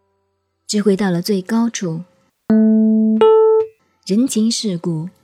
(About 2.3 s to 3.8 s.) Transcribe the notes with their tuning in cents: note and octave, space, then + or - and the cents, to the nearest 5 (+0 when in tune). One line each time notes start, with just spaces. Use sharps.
A3 -10
A4 +0